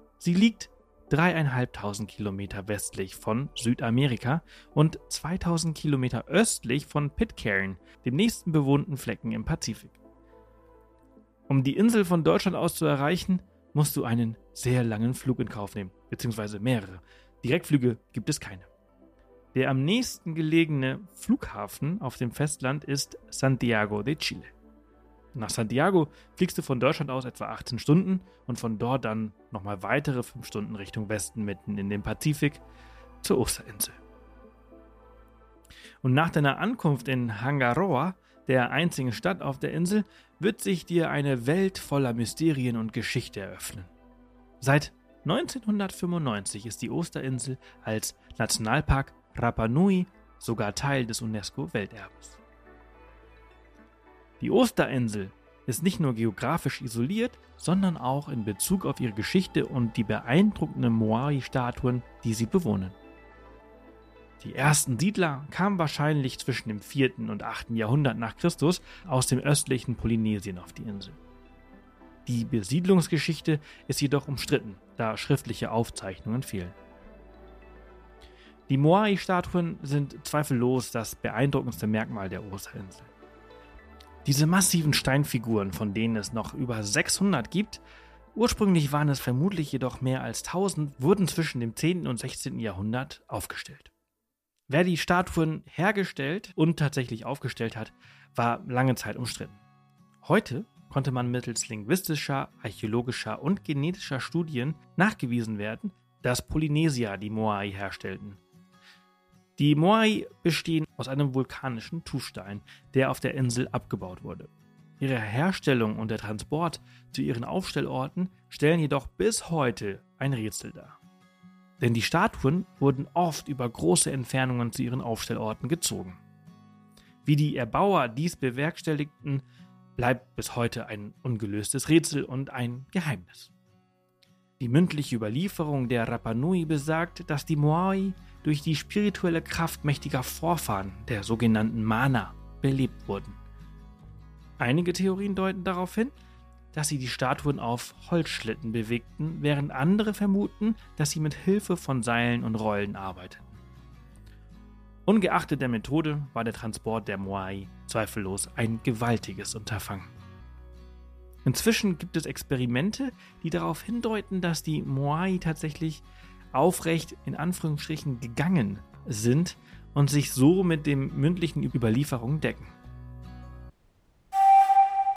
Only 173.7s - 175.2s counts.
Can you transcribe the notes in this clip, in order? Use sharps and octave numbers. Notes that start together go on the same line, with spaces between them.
G5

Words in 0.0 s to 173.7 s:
Sie liegt dreieinhalbtausend Kilometer westlich von Südamerika und 2000 Kilometer östlich von Pitcairn, dem nächsten bewohnten Flecken im Pazifik. Um die Insel von Deutschland aus zu erreichen, musst du einen sehr langen Flug in Kauf nehmen, beziehungsweise mehrere. Direktflüge gibt es keine. Der am nächsten gelegene Flughafen auf dem Festland ist Santiago de Chile. Nach Santiago fliegst du von Deutschland aus etwa 18 Stunden und von dort dann nochmal weitere 5 Stunden Richtung Westen mitten in den Pazifik zur Osterinsel. Und nach deiner Ankunft in Hangaroa, der einzigen Stadt auf der Insel, wird sich dir eine Welt voller Mysterien und Geschichte eröffnen. Seit 1995 ist die Osterinsel als Nationalpark Rapa Nui sogar Teil des UNESCO-Welterbes. Die Osterinsel ist nicht nur geografisch isoliert, sondern auch in Bezug auf ihre Geschichte und die beeindruckenden Moai-Statuen, die sie bewohnen. Die ersten Siedler kamen wahrscheinlich zwischen dem 4. und 8. Jahrhundert nach Christus aus dem östlichen Polynesien auf die Insel. Die Besiedlungsgeschichte ist jedoch umstritten, da schriftliche Aufzeichnungen fehlen. Die Moai-Statuen sind zweifellos das beeindruckendste Merkmal der Osterinsel. Diese massiven Steinfiguren, von denen es noch über 600 gibt, ursprünglich waren es vermutlich jedoch mehr als 1000, wurden zwischen dem 10. und 16. Jahrhundert aufgestellt. Wer die Statuen hergestellt und tatsächlich aufgestellt hat, war lange Zeit umstritten. Heute konnte man mittels linguistischer, archäologischer und genetischer Studien nachgewiesen werden, dass Polynesier die Moai herstellten die Moai bestehen aus einem vulkanischen Tuffstein, der auf der Insel abgebaut wurde. Ihre Herstellung und der Transport zu ihren Aufstellorten stellen jedoch bis heute ein Rätsel dar. Denn die Statuen wurden oft über große Entfernungen zu ihren Aufstellorten gezogen. Wie die Erbauer dies bewerkstelligten, bleibt bis heute ein ungelöstes Rätsel und ein Geheimnis. Die mündliche Überlieferung der Rapanui besagt, dass die Moai durch die spirituelle Kraft mächtiger Vorfahren, der sogenannten Mana, belebt wurden. Einige Theorien deuten darauf hin, dass sie die Statuen auf Holzschlitten bewegten, während andere vermuten, dass sie mit Hilfe von Seilen und Rollen arbeiteten. Ungeachtet der Methode war der Transport der Moai zweifellos ein gewaltiges Unterfangen. Inzwischen gibt es Experimente, die darauf hindeuten, dass die Moai tatsächlich aufrecht in Anführungsstrichen gegangen sind und sich so mit dem mündlichen Überlieferungen decken.